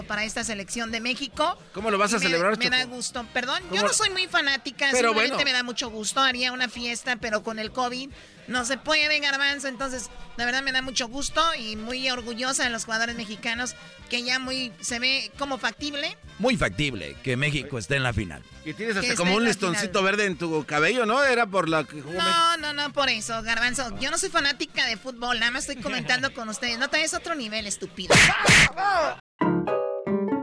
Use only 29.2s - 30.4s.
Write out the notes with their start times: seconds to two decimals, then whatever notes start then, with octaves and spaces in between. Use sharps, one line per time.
29.41 C#2 F3 G#3 A#3 D#4 B5
29.67 G4 B4 C#5 D#5 G#5
30.07 G3 G#3
30.28 C#4 A4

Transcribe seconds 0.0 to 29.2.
para esta selección de México. ¿Cómo lo vas a me- celebrar, Me da gusto. Perdón, yo no soy muy fanática, Pero simplemente bueno. me da mucho gusto. Haría una fiesta, pero con el COVID, No se puede, Garbanzo. Entonces, de verdad me da mucho gusto y muy orgullosa de los jugadores mexicanos que ya muy se ve como factible. Muy factible que México esté en la final. Y tienes hasta como un la listoncito final. verde en tu cabello, ¿no? Era por la que jugó México. No, no, no, por eso, Garbanzo. Yo no soy fanática de fútbol, nada más estoy comentando con ustedes. No traes otro nivel, estúpido.